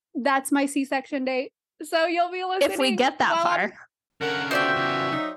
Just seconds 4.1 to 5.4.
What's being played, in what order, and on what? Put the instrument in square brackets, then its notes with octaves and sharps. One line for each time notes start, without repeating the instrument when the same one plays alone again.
[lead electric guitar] D3 C#4 [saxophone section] A#4 [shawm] F#5
[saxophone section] B3 F4 F#4 [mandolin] C5 D5 G5 [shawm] E5
[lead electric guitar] C#3 E3
[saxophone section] F#3 D#4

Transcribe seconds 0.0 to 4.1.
That's my C-section date. So you'll be listening if we get that while I'm- far.